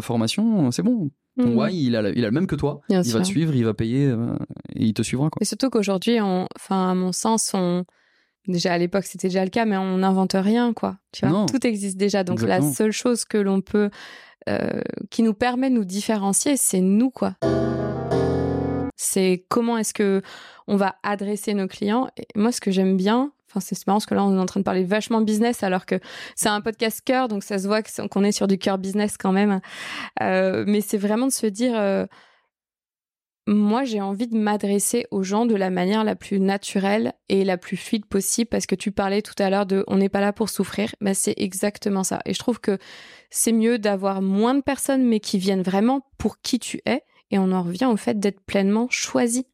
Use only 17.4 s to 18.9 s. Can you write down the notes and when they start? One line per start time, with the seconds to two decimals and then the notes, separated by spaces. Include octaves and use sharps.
17.42 E2 C3 E3 G#3 A#3
17.60 G#3 A#3
17.77 G#3 A#3
17.94 A#3 C4
18.11 F2 C3 D#3 B3 C#4